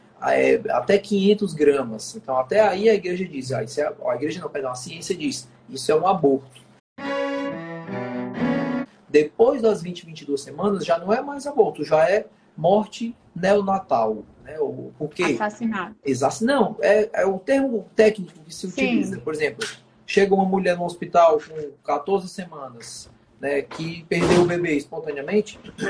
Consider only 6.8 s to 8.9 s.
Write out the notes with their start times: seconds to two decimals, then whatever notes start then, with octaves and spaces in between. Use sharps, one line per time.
7.01 C#4 B4 C#5
7.50 E3
7.87 B2 G3
8.34 E2 D3 A#3 B3 C#4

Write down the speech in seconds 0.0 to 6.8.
é, até 500 gramas. Então até aí a igreja diz, ah, isso é, a igreja não, perdão, a ciência diz, isso é um aborto.